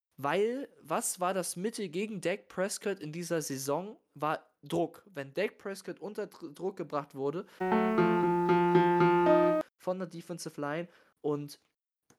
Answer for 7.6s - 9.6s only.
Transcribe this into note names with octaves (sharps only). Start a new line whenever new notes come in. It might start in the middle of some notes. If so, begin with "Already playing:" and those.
Already playing: F#3
A3
F3
F3
F3
F3
F3
D#4